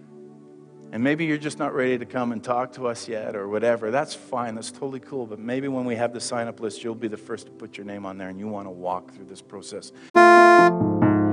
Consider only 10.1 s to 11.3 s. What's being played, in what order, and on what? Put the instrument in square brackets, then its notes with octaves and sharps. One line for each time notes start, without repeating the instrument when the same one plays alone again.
[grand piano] A3 [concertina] F4
[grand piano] A3
F3
G#2
G#2